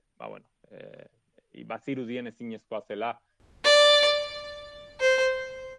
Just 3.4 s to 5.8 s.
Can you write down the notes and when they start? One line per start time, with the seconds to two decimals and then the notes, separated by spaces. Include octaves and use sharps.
3.64 D5
5.00 C5